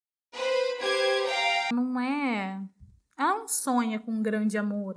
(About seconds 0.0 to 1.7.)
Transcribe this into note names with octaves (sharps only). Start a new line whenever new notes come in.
B4 C5 B5
G4 B4 C5 G#6
F5 G5 A#5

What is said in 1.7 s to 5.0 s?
não é. Ela não sonha com um grande amor,